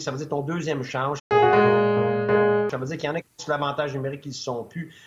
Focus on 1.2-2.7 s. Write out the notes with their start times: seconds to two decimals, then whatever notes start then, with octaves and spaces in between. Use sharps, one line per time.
1.31 A#2 G#4
1.42 F#4
1.53 G#3
1.64 A#2
1.97 A#2
2.29 A#2 G#3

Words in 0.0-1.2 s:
Ça veut dire que ton deuxième change.